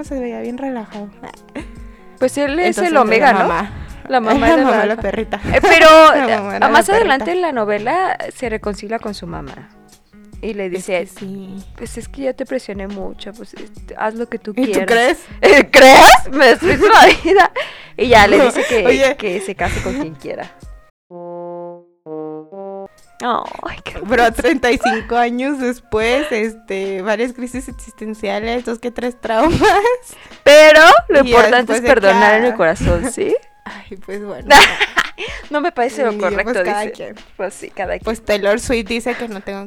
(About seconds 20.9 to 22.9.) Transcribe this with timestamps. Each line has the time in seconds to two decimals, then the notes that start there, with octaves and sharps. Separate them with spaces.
21.11 F3
22.06 D#3
22.52 G3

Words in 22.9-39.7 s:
Ay, qué Pero 35 años después, este, varias crisis existenciales, dos que tres traumas. Pero lo importante es perdonar en el corazón, ¿sí? Ay, pues bueno. no me parece lo correcto. Pues cada quien. Pues sí, cada quien. Pues Taylor Swift dice que no tengo